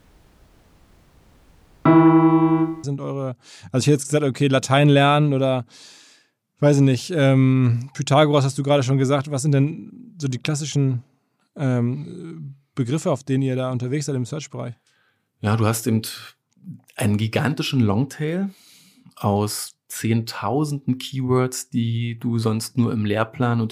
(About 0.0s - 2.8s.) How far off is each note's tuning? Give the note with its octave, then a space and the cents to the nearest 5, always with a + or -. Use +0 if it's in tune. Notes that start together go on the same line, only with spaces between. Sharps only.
D#3 +45 E4 +0